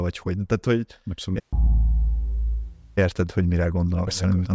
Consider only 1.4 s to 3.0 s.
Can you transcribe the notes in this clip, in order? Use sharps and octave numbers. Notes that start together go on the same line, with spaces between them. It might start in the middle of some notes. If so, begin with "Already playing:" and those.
A1 D2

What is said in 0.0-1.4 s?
vagy hogy, tehát hogy Abszolút.